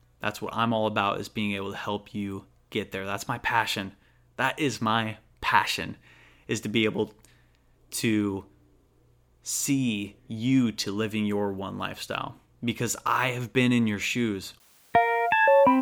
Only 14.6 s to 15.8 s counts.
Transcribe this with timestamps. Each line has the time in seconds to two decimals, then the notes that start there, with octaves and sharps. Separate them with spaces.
14.95 A#4 F5
15.32 A5 G#6
15.47 C#5
15.67 C4 B5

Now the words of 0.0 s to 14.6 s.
that's what I'm all about is being able to help you get there. That's my passion. That is my passion is to be able to see you to living your one lifestyle because I have been in your shoes